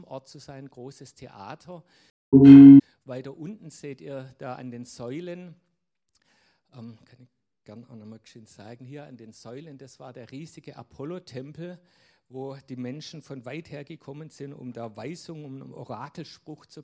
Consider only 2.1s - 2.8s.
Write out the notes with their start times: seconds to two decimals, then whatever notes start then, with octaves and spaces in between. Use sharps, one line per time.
2.33 C#3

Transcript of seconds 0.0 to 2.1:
Ort zu sein, großes Theater.